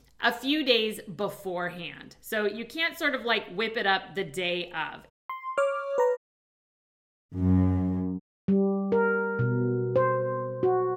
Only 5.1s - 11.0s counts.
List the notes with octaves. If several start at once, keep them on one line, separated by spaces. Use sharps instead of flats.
C6
C#5 D6 F6
B4 A#5
F#2
G3
A#4
B2
C5
F#4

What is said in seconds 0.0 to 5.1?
a few days beforehand. So you can't sort of like whip it up the day of.